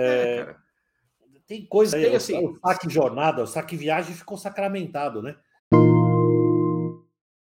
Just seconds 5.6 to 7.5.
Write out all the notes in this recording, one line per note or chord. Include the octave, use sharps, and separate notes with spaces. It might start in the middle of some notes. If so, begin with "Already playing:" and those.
A#2 E3 D#4 F4 A#4 C6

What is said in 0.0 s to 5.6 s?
é, tem coisa aí, assim, o saque jornada, o saque viagem ficou sacramentado, né?